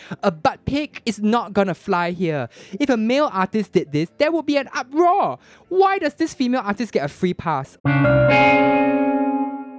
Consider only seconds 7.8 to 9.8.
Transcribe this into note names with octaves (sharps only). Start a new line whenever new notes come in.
C#3 D4
C2 D5 F6
C4 C#4 G#4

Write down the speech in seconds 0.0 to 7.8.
A butt pic is not gonna fly here. If a male artist did this, there would be an uproar. Why does this female artist get a free pass?